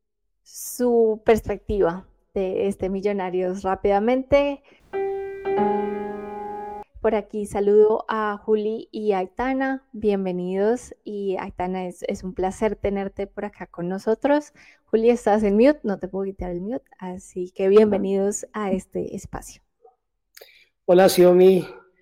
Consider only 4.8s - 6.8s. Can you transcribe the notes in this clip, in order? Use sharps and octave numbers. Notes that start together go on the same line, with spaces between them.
G4
G4
G#3 G#4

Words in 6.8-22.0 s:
Por aquí saludo a Juli y Aitana. Bienvenidos. Y Aitana, es, un placer tenerte por acá con nosotros. Juli, estás en mute, no te puedo quitar el mute. Así que bienvenidos a este espacio. Hola, Xiomi.